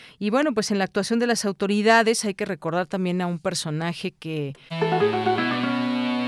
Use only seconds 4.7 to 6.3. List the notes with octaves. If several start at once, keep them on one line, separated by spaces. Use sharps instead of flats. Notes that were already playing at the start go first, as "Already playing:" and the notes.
Already playing: E3
A4
F#4
A2 G#4
F#4
F#4
B2 E4
D4
C#4